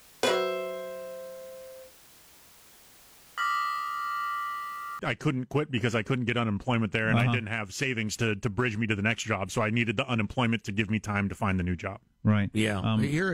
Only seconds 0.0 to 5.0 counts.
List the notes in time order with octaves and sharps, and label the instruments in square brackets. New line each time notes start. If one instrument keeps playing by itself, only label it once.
[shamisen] F#3 B4 [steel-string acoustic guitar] C5 E5
[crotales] D6 D#6 F6 A#6 B6 F#7